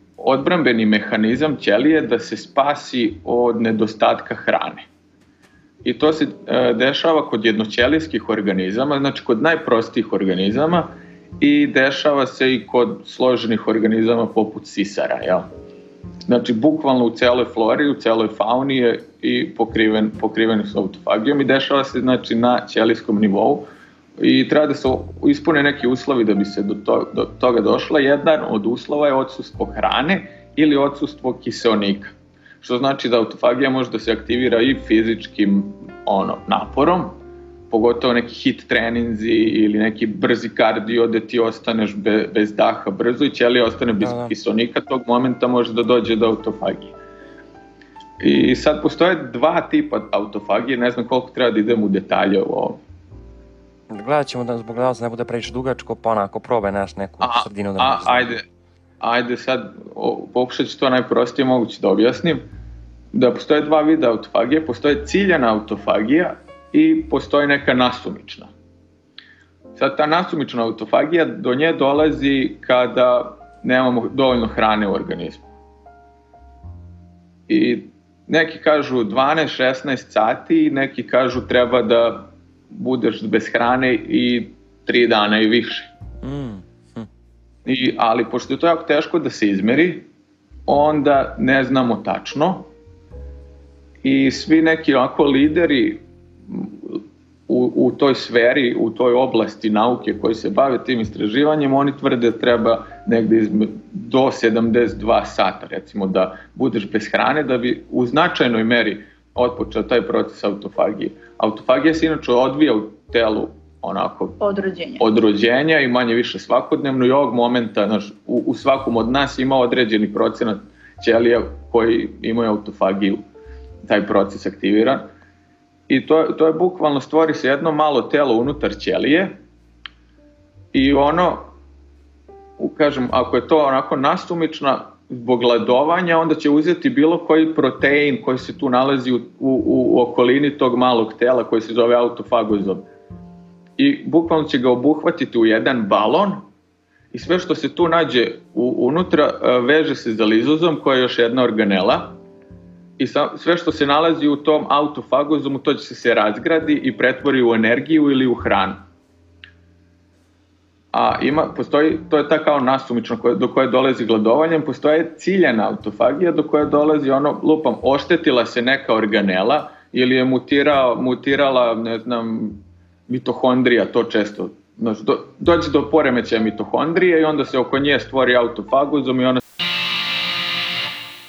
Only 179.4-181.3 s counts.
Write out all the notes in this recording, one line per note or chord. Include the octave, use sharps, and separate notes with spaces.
F3 D4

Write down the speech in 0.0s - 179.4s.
odbrambeni mehanizam ćelije da se spasi od nedostatka hrane. I to se e, dešava kod jednoćelijskih organizama, znači kod najprostijih organizama i dešava se i kod složenih organizama poput sisara. Jel? Znači, bukvalno u celoj flori, u celoj fauni je i pokriven, pokriven s autofagijom i dešava se znači, na ćelijskom nivou i treba da se ispune neki uslovi da bi se do, to, do toga došla. Jedan od uslova je odsustvo hrane ili odsustvo kiseonika. Što znači da autofagija može da se aktivira i fizičkim ono, naporom, pogotovo neki hit treninzi ili neki brzi kardio gde ti ostaneš be, bez daha brzo i ćelija ostane bez da, da. kiselnika, tog momenta može da dođe do autofagije. I sad postoje dva tipa autofagije, ne znam koliko treba da idem u detalje u ovom. Gledat ćemo da zbog gledalca ne bude previše dugačko, pa onako probaj naš neku a, sredinu da a, ajde, ajde sad pokušat ću to najprostije moguće da objasnim. Da postoje dva vida autofagije, postoje ciljana autofagija i postoji neka nasumična. Sad ta nasumična autofagija do nje dolazi kada nemamo dovoljno hrane u organizmu. I neki kažu 12-16 sati, neki kažu treba da budeš bez hrane i 3 dana i više. Mm. I, ali pošto je to jako teško da se izmeri, onda ne znamo tačno i svi neki ovako lideri u, u toj sferi, u toj oblasti nauke koji se bave tim istraživanjem, oni tvrde da treba negde izme, do 72 sata, recimo, da budeš bez hrane, da bi u značajnoj meri otpočeo taj proces autofagije. Autofagija se inače odvija u telu onako od rođenja. od rođenja i manje više svakodnevno i ovog momenta znaš, u, u svakom od nas ima određeni procenat ćelija koji imaju autofagiju, taj proces aktiviran i to, to je bukvalno stvori se jedno malo telo unutar ćelije i ono, kažem, ako je to onako nastumična zbog gladovanja, onda će uzeti bilo koji protein koji se tu nalazi u, u, u okolini tog malog tela koji se zove autofagozom. I bukvalno će ga obuhvatiti u jedan balon i sve što se tu nađe u, unutra veže se za lizozom koja je još jedna organela i sa, sve što se nalazi u tom autofagozomu to će se razgradi i pretvori u energiju ili u hranu. A ima, postoji, to je ta kao nasumično koje, do koje dolazi gladovanjem, postoje ciljena autofagija do koje dolazi ono, lupam, oštetila se neka organela ili je mutirao, mutirala, ne znam, mitohondrija, to često Znači, do, dođe do poremećaja mitohondrije i onda se oko nje stvori autofagozom i ona